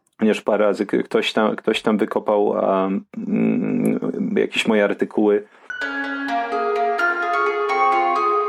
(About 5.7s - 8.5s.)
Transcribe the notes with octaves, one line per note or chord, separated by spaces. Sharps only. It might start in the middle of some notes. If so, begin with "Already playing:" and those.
Already playing: F#6
C#4
C#4
A#3
G#4
A#3
F4 F6
G#4
C#6
G#4
C4 C#6
F4
G#4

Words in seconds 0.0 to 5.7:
ponieważ parę razy ktoś tam, ktoś tam wykopał um, jakieś moje artykuły.